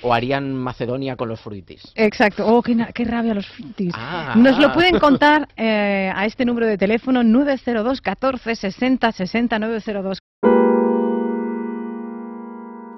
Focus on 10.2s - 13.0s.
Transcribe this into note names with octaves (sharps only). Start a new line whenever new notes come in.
G#3 A#3 F4 G4 B4